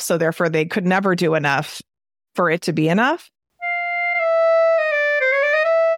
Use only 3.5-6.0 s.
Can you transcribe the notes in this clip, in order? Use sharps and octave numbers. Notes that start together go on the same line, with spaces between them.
F5
F5
E5
D#5
D5
C5
C#5
D5
D#5
E5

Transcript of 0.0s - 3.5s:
So therefore they could never do enough for it to be enough.